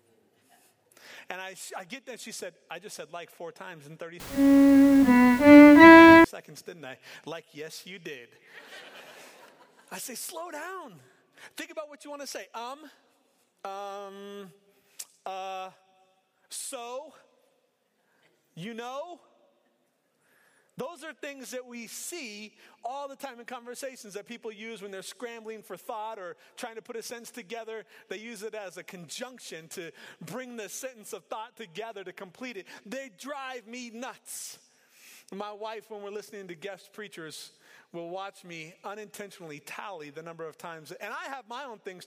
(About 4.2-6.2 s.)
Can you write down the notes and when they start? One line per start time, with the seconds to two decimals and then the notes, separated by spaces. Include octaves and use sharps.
4.34 C#4
5.06 B3
5.42 D4
5.79 E4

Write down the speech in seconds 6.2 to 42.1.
seconds, didn't I? Like, yes, you did. I say, slow down. Think about what you want to say. Um, um, uh, so, you know. Those are things that we see all the time in conversations that people use when they're scrambling for thought or trying to put a sentence together. They use it as a conjunction to bring the sentence of thought together to complete it. They drive me nuts. My wife, when we're listening to guest preachers, will watch me unintentionally tally the number of times, and I have my own things